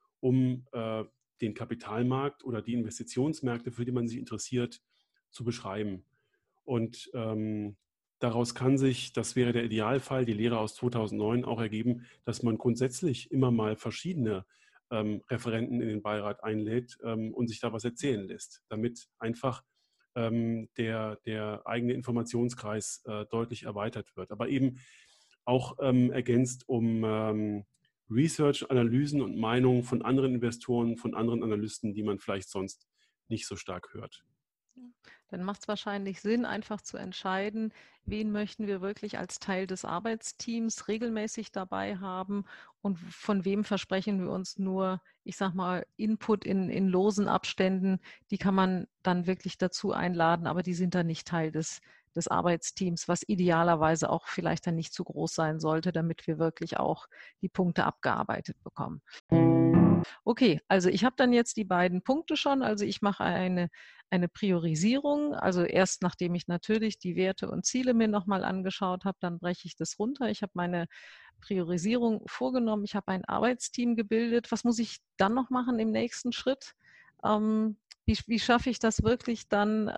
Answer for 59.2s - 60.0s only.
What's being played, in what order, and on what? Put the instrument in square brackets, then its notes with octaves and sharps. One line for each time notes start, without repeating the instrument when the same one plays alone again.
[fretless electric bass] C3 E3
[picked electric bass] G#2 F3